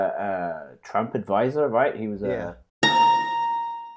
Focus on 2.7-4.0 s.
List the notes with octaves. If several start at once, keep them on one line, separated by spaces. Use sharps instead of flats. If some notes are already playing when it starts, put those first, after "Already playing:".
A#5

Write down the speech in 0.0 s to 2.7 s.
uh, Trump advisor, right? He was a Yeah.